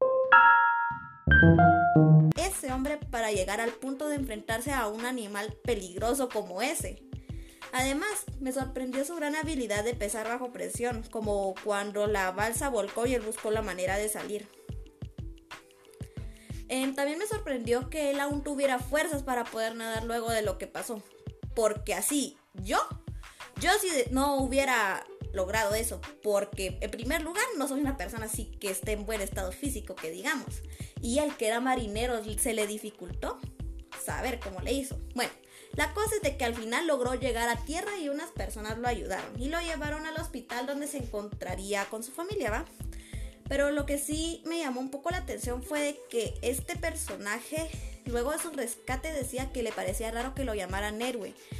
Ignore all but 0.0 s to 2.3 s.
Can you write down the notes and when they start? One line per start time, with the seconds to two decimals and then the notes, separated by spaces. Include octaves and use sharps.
0.02 C5
0.32 A#5 E6 F6 G#6
1.27 D2 G6
1.42 F#2 E3
1.59 F5
1.96 D#3